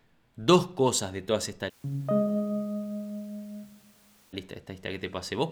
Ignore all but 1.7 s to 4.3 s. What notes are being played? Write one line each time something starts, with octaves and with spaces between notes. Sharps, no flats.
C#3
G#3 D#5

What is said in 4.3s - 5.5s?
listas, esta lista que te pasé. Vos